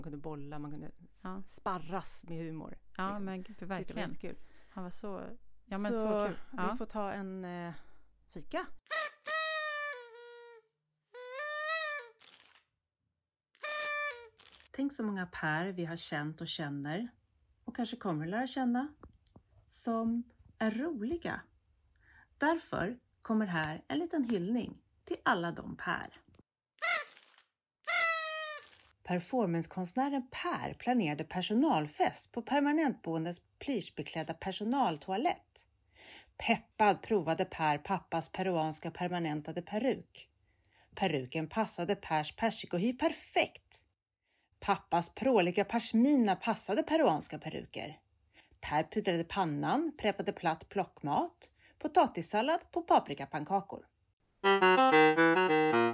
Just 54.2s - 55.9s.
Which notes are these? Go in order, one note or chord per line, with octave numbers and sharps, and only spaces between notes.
G3
F#3
C4
D#3
E3
F#3
D#3
A#2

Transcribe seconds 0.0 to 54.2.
kunde bolla, man kunde Ja. sparras med humor. Ja, liksom. men gud, Tyckte det var verkligen. Han var så... Ja, men så, kul. Ja. vi får ta en eh, fika. Tänk så många Per vi har känt och känner och kanske kommer lära känna som är roliga. Därför kommer här en liten hyllning till alla de Per. Performancekonstnären Per planerade personalfest på permanentboendets plyschbeklädda personaltoalett. Peppad provade Per pappas peruanska permanentade peruk. Peruken passade Pers persikohy perfekt. Pappas pråliga pashmina passade peruanska peruker. Per pudrade pannan, preppade platt plockmat, potatissallad på paprikapannkakor.